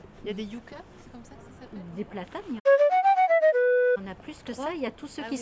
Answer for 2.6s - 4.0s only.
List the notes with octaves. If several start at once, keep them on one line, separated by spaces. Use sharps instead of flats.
C#5
D5
F#5
G5
F#5
E5
D#5
B4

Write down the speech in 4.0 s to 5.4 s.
en a plus que ça. Il y a tous ceux Ah qui oui.